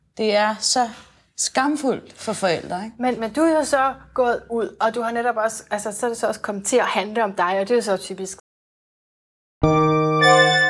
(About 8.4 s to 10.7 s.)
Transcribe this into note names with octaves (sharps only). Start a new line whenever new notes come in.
D#3 D6
C5 F#5 A6